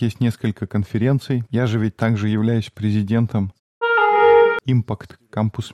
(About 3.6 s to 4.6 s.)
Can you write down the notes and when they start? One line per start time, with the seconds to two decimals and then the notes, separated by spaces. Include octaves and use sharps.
3.82 A#4
3.98 G#4
4.13 A#4